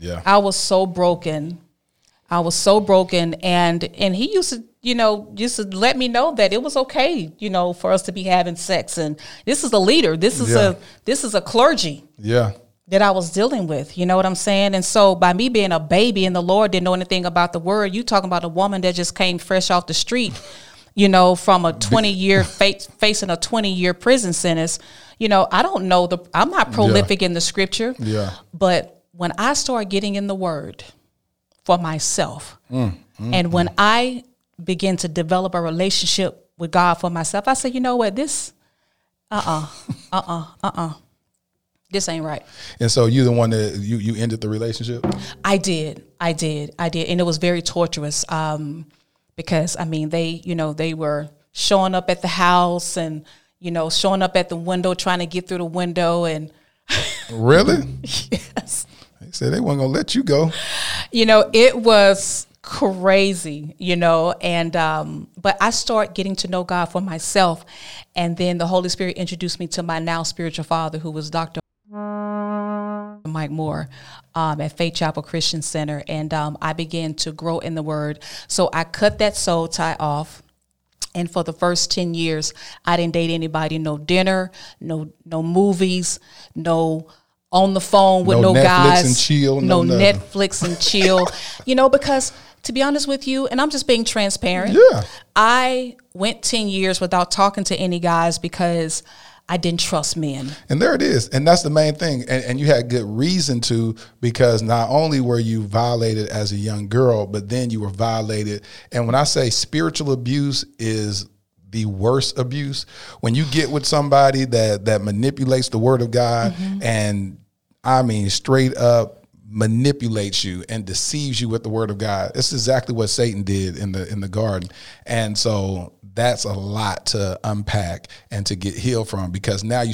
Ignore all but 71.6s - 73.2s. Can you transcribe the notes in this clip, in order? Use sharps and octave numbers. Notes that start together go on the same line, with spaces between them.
G#3